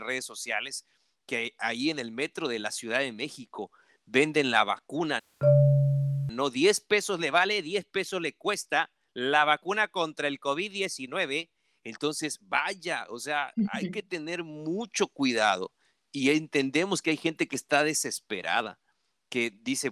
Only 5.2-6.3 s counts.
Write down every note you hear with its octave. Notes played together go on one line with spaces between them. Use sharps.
C#3 D5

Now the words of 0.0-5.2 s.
redes sociales que ahí en el metro de la Ciudad de México venden la vacuna,